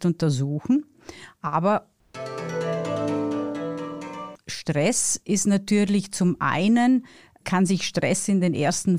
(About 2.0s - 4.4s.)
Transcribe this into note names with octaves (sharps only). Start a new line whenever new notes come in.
C3 A4
G4
E2 A4
B4
E3 D5
C5
A2 D4
C4
F#3 C4
B2 D4
E3 E4
F#2 D5
F#3 C5
D5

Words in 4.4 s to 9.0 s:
Stress ist natürlich zum einen kann sich Stress in den ersten